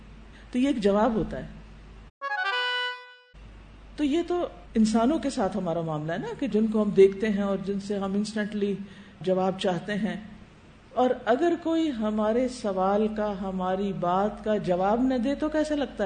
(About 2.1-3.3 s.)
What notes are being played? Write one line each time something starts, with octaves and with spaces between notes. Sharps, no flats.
C#5
G#5
F#5
G4
B4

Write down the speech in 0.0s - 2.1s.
تو یہ ایک جواب ہوتا ہے۔